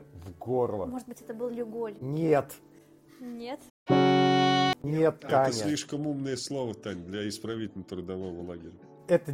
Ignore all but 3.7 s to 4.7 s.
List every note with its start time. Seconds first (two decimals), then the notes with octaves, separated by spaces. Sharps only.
3.89 C#3 F#3 C#4 F#4